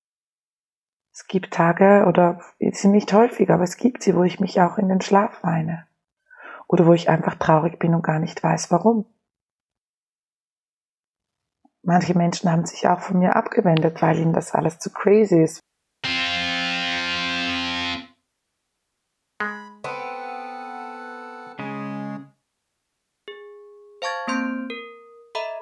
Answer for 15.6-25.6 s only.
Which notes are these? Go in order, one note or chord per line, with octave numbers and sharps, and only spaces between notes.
C4 F4
G#3 B5
B3 C4 A4 F#5
C#3 G#3 G#4
G#4
C5 F5 A5 C#6 G#6 A6
A#3 C4 C5 C6 G6 D7
A#4
A4 D#5 E5 A#5 B5